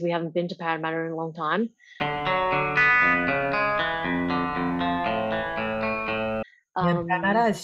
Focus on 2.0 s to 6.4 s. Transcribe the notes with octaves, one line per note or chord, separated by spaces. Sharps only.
D3
F#3
D3
B3
F2
C#3
G#3
E3
F2
D3
F2
F3
A2
E3
A2
A3
A2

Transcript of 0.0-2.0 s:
we haven't been to Parramatta in a long time.